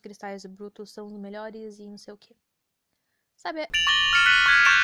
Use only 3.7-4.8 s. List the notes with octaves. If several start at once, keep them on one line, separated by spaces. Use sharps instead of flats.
A6 D7 F7 F#7
C#6 D6 A6 A#6 F#7 G7
F6 A6 C#7 E7 F7
F#6 B6 D#7 F#7 G7
C#6 F#6 G#6 B6
C#6 G6 A6 D7 E7 F7